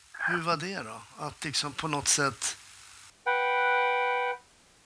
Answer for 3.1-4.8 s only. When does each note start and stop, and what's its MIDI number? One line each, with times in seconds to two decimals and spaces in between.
3.26 4.31 71
3.26 4.31 78
3.26 4.31 79